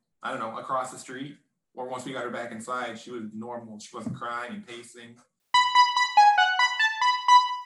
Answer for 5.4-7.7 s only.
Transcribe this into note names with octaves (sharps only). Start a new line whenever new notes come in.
B5
B5
B5
G#5
F#5
B5
A5
B5
B5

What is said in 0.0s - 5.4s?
I don't know, across the street, or once we got her back inside, she was normal. She wasn't crying and pacing,